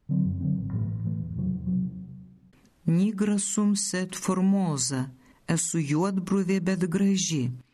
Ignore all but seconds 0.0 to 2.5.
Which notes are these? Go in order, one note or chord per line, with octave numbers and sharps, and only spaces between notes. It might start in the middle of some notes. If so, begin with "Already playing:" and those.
D3 F#3 C4
F#2
D3 F#3 C4
A1
A2 E3 A3
A1
A2 E3 A3
E1
E2 C3 F#3
E1
C3 F#3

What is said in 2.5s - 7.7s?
Nigra sum set formoza, esu juodbruvė bet graži,